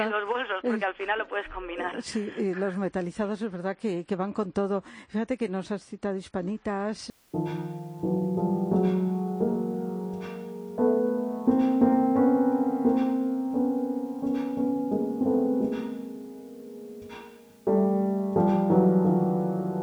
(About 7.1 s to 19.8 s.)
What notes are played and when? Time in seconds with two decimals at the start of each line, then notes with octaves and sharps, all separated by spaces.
7.33 D#3 F3
8.03 E3 F#3
8.37 F3 G3
8.71 F#3 G#3
9.40 G#3 A#3
10.78 A3 B3
11.47 A#3 C4
11.81 A#3 C4
12.16 B3 C#4
12.85 A#3 C4
13.54 B3 C#4
14.22 B3 C#4
14.57 B3 C#4
14.91 G#3 A#3
15.21 C4
15.26 A3 B3
15.60 G#3 A#3
17.67 G3 A3
18.36 F3 G3
18.70 E3 F#3
19.04 D#3 F3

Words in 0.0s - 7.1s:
verdad. los bolsos, porque Es- al final lo puedes combinar. Sí, y los metalizados es verdad que, que van con todo. Fíjate que nos has citado hispanitas,